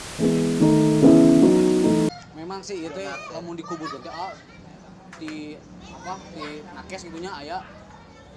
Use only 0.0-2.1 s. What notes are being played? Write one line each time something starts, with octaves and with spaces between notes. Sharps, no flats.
E3 G#3 B3
D#3 A3 D#4
C#3 E3 B3 E4
F#3 B3 D#4
E3 A3 D#4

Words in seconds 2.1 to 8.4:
memang sih itu ya, ya. kamu dikubur nanti ah, di apa di nakes gitunya ayah